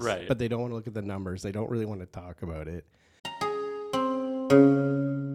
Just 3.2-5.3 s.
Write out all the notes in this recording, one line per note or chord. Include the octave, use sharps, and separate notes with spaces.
A#5
G#4
C4
C#3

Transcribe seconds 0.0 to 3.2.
Right. But they don't want to look at the numbers. They don't really want to talk about it.